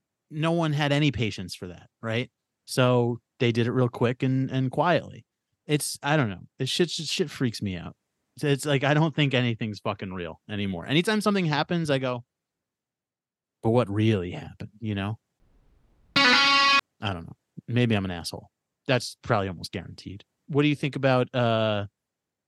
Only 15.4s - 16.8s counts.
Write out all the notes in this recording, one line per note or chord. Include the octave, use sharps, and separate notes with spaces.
C#4
B3
C#4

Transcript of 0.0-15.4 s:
no one had any patience for that, right? So they did it real quick and and quietly. It's I don't know. This shit shit, shit freaks me out. It's, it's like I don't think anything's fucking real anymore. Anytime something happens, I go, but what really happened? You know?